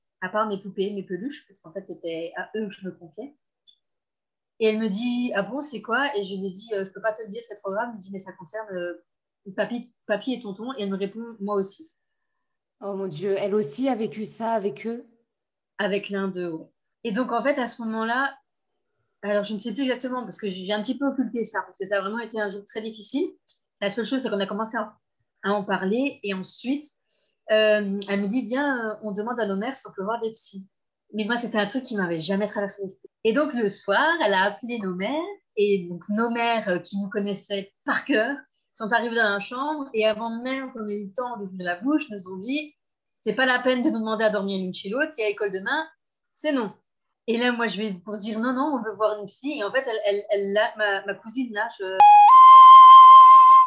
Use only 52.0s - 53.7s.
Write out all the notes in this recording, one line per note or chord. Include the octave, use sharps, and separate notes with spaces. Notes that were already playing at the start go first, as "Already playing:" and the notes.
Already playing: G#5
C6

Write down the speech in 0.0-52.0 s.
à part mes poupées, mes peluches, parce qu'en fait c'était à eux que je me confiais. Et elle me dit, ah bon, c'est quoi? Et je lui ai dit, euh, je peux pas te le dire, c'est trop grave. Elle me dit, mais ça concerne papy, papy et tonton. Et elle me répond, moi aussi. Oh mon Dieu, elle aussi a vécu ça avec eux? Avec l'un d'eux, Et donc, en fait, à ce moment-là, alors je ne sais plus exactement parce que j'ai un petit peu occulté ça, parce que ça a vraiment été un jour très difficile. La seule chose, c'est qu'on a commencé à, en parler et ensuite, euh, elle me dit Viens, euh, on demande à nos mères si on peut voir des psys. Mais moi, c'était un truc qui m'avait jamais traversé l'esprit. Et donc, le soir, elle a appelé nos mères et donc nos mères euh, qui nous connaissaient par cœur sont arrivés dans la chambre et avant même qu'on ait eu le temps d'ouvrir la bouche, nous ont dit c'est pas la peine de nous demander à dormir l'une chez l'autre, il y a école demain, c'est non. Et là, moi, je vais pour dire non, non, on veut voir une psy. Et en fait, elle, ma, cousine lâche